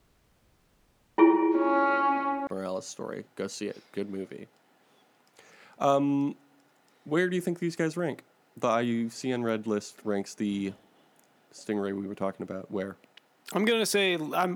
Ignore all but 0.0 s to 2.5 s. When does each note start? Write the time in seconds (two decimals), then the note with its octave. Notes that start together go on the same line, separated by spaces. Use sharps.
1.18 E4 F4 G#4
1.57 C#4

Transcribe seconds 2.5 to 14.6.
Morales story. Go see it. Good movie. Um, where do you think these guys rank? The IUCN Red list ranks the Stingray we were talking about. Where? I'm gonna say I'm